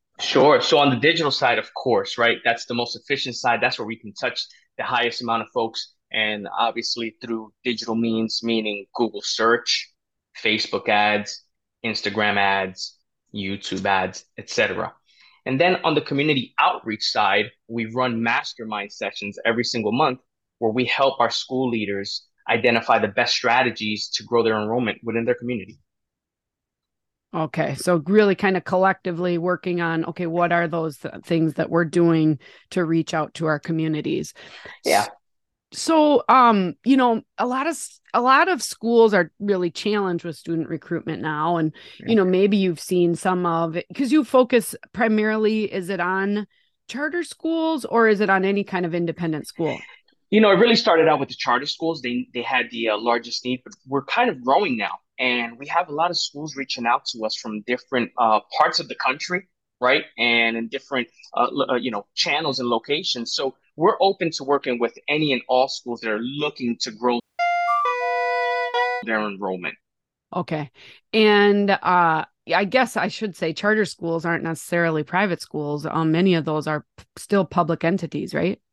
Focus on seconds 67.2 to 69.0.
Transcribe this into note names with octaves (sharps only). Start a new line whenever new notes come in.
F5
D6
B4
F5
B4 F#5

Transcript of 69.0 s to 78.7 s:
their enrollment. Okay. And uh, I guess I should say charter schools aren't necessarily private schools. Um, many of those are p- still public entities, right?